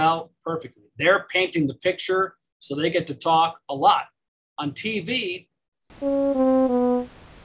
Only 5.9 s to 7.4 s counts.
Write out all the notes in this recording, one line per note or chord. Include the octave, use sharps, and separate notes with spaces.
C#4
C4
B3